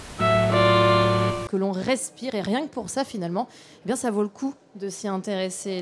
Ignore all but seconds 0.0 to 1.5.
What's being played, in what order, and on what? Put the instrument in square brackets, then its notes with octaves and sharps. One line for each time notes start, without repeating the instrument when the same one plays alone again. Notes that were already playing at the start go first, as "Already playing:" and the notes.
[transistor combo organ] A2 F#3 [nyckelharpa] E5
[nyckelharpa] F4 D5